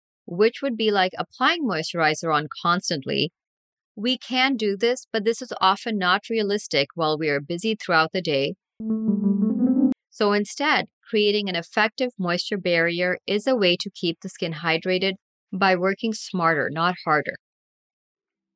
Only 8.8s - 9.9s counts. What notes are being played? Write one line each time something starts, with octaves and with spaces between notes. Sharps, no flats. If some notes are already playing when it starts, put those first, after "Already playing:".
Already playing: A3
A3
G3
G3
A3
C4
B3
C4
D4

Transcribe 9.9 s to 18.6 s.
so instead, creating an effective moisture barrier is a way to keep the skin hydrated by working smarter, not harder.